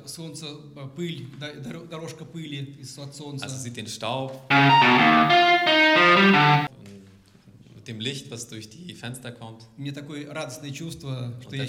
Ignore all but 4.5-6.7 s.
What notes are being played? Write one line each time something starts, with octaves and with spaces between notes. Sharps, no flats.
C#3
A#5
B2
D#2
F4
D#4
F3
G3
D3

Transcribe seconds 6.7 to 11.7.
ähm, mit dem Licht, was durch die Fenster kommt. Мне такое радостное чувство, что Вот я так.